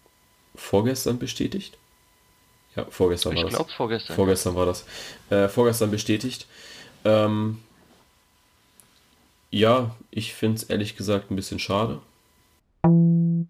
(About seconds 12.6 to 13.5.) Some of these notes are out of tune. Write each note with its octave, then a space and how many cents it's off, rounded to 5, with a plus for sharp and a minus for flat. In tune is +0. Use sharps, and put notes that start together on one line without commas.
E3 +35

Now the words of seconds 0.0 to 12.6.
vorgestern bestätigt. Ja, vorgestern ich war das. Ich glaube vorgestern. Vorgestern war das. Äh, vorgestern bestätigt. Ähm, ja, ich finde es ehrlich gesagt ein bisschen schade.